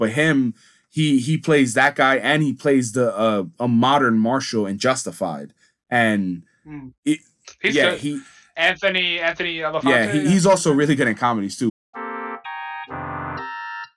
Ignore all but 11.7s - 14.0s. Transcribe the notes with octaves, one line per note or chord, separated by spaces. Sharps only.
A#3 C4 G4 A4
G5 G#5 A#5 C#6 D#6
F2 C3 D#3 B3 C4 D4
A#5 E6 F6 G6 A6 A#6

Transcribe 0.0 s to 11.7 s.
But him, he he plays that guy and he plays the uh, a modern Marshal in Justified. And Mm. it, He's yeah, good. he Anthony Anthony Olyphant. yeah, he, he's also really good in comedies too.